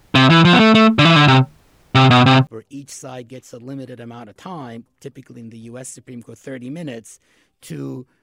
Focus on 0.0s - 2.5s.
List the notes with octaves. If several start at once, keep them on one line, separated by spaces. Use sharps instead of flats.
C3
E3
F3
B3
A3
A3
D3
E3
D3
C3
C3
B2
C3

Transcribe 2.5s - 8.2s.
where each side gets a limited amount of time, typically in the U.S. Supreme Court, 30 minutes, to